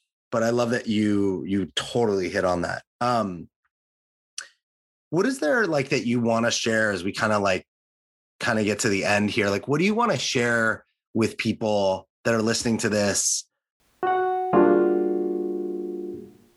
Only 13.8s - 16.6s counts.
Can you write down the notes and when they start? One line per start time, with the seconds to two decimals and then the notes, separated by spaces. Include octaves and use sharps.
14.03 F#4 F#5
14.53 G3 A#3 D4 F4 F#4 G#4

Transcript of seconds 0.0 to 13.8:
But I love that you you totally hit on that. Um what is there like that you want to share as we kind of like kind of get to the end here? Like what do you want to share with people that are listening to this